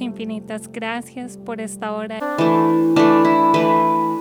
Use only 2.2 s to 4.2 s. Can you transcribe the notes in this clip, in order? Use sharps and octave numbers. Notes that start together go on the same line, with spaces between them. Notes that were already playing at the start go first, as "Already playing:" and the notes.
Already playing: C4 D4
E3 A3
E3 A3 D4
E4
E3 A3 B4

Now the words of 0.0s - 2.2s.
infinitas gracias por esta hora